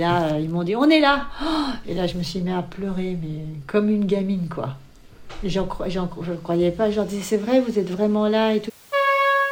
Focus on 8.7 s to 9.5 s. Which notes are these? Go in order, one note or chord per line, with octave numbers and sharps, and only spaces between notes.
C#5